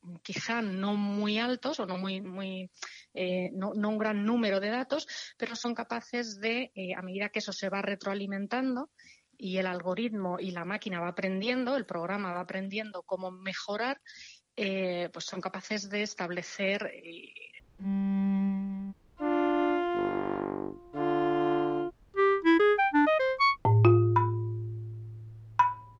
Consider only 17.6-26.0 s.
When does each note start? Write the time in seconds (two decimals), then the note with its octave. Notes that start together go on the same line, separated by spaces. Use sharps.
17.82 G3
19.21 D4 F4
19.95 G1
20.95 D3 F4
22.16 G4
22.44 E4
22.60 G#4
22.78 G5
22.94 D4
23.06 D#5
23.19 C5
23.40 C#6
23.65 A2
23.85 F4
24.16 B5
25.59 B5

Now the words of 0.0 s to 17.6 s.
quizá no muy altos o no muy, muy no, no, un gran número de datos, pero son capaces de, a medida que eso se va retroalimentando, y el algoritmo y la máquina va aprendiendo, el programa va aprendiendo cómo mejorar, eh, pues son capaces de establecer, eh,